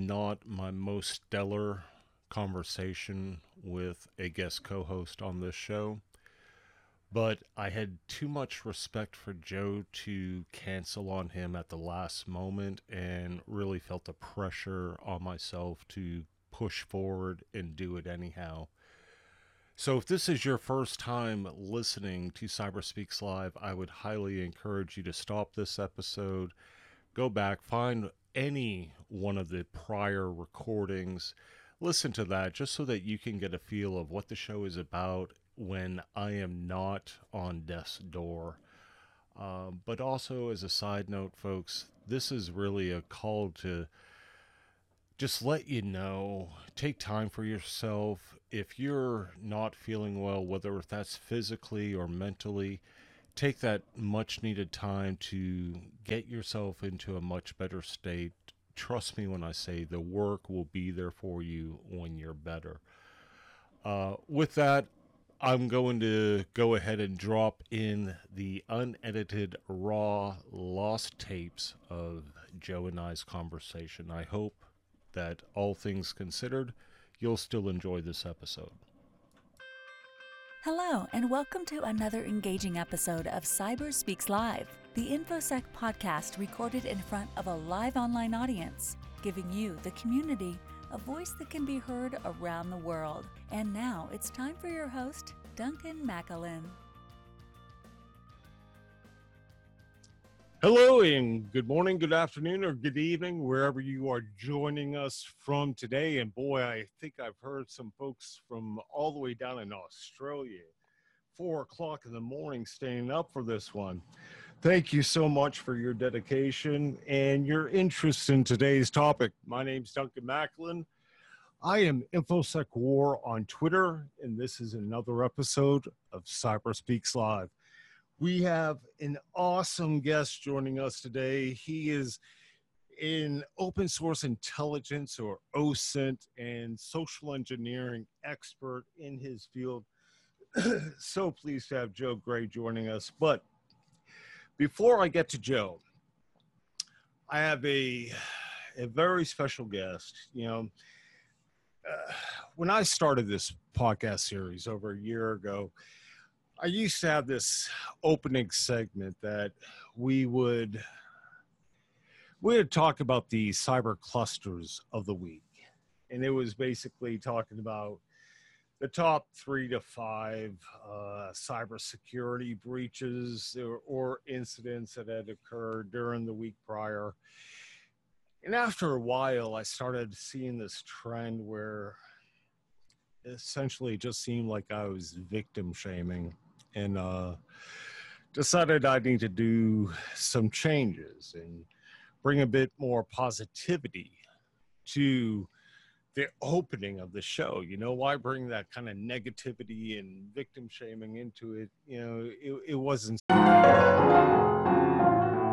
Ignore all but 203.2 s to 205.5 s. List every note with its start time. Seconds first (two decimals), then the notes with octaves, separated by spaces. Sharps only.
203.29 G#2 F3 F#5
203.46 F5
203.64 F#1 C#5
203.74 C#5
203.80 B4
203.98 F2 D3 G#4
204.10 F4
204.14 F#4
204.31 F1 G#4
204.65 F2 C#3 F3 F#4
204.99 A1 F4
205.22 F#4
205.33 A2